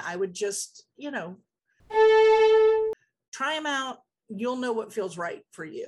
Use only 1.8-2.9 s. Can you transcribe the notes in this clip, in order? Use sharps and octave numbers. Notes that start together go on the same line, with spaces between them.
A4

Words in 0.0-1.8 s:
I would just, you know,